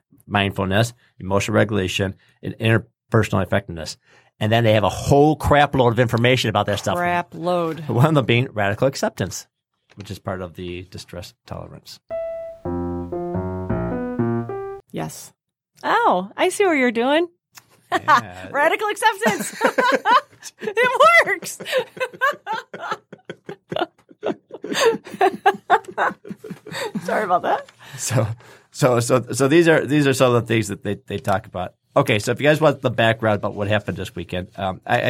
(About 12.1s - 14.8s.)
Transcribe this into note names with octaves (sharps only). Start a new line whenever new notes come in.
E5
F2
F3
F#2
A#1
B3
A#2
G4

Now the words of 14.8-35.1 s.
Yes. Oh, I see what you're doing. Yeah. Radical acceptance. it works. Sorry about that. So, so, so, so these are these are some of the things that they, they talk about. Okay, so if you guys want the background about what happened this weekend, um, I,